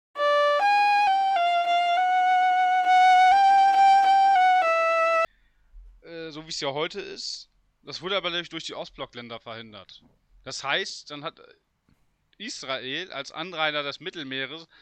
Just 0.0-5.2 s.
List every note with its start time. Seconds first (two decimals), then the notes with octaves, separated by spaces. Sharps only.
0.17 D5
0.62 G#5
1.07 G5
1.36 F5
1.67 F5
1.97 F#5
2.86 F#5
3.31 G5
3.76 G5
4.06 G5
4.35 F#5
4.65 E5